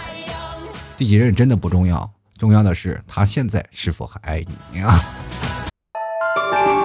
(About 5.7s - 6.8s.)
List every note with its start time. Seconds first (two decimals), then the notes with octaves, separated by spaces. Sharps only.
5.95 E5 A5
6.21 C6 F6
6.36 G4 D5 D6
6.52 G4 G#5 A5 D7
6.65 D4 C#6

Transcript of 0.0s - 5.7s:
第几任真的不重要，重要的是他现在是否还爱你啊。